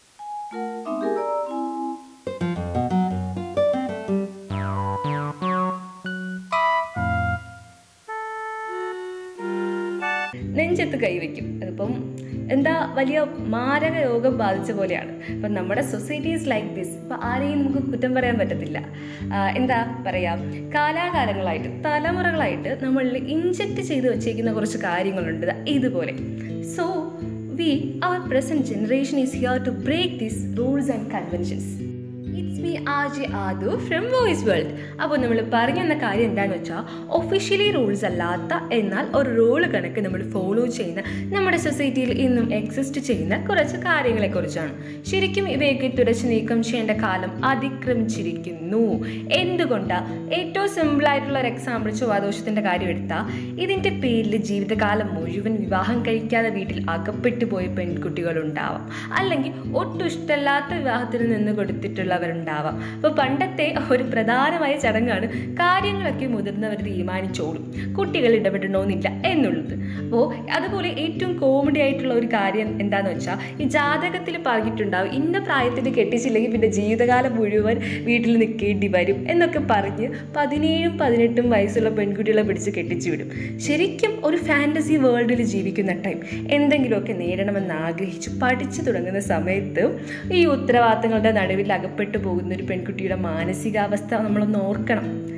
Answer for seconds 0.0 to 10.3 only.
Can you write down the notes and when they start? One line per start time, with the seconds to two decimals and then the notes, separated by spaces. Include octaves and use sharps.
0.19 G#5
0.51 A3 F4 A#4 F#5
0.85 G#3 B3 C4 D#4 E5 D6
1.01 G4 G#4 A#4 G#5
1.16 D5 A#5 E6
1.47 C4 E4 G#5
2.27 C5
2.41 F3
2.56 F2
2.75 B2
2.90 F#3
3.10 F#2
3.37 F4
3.57 D5
3.73 C4
3.89 A3
4.08 G3
4.50 G2 E4
4.76 B4
5.04 D3
5.42 F#3 C#5
6.05 F#3 F#6
6.52 E5 B5 D6 D#6
6.96 F2 A2 F5
8.08 A4
8.69 F#4
9.38 G3 F4 A#4
10.01 D5 F#5 A5